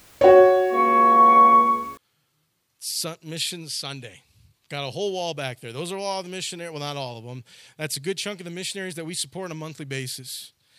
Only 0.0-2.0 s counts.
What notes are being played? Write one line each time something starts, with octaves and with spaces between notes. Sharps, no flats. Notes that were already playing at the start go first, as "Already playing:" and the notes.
F#4 C#5
C#2 A#3 C#6